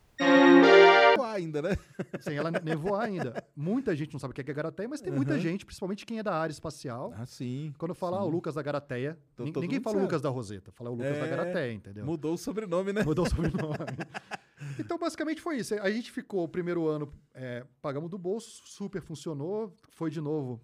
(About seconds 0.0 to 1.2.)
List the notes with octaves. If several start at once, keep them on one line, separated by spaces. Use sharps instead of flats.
F3 C#4 A#6
G4 A#4 D5 F5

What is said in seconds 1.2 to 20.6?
voar ainda, né? Sem ela nem voar ainda. Muita gente não sabe o que é é Garateia, mas tem muita gente, principalmente quem é da área espacial. Ah, sim. Quando falar ah, o Lucas da Garateia, todo ninguém fala o. Lucas da Roseta, fala o Lucas da É, Garateia, entendeu? Mudou o sobrenome, né? Mudou o sobrenome. então, basicamente foi isso. A gente ficou o primeiro ano, é, pagamos do bolso, super funcionou, foi de novo